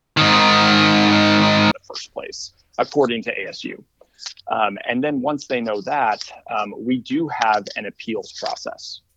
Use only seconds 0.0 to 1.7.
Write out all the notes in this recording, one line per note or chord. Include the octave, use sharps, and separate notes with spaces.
G#2 D#3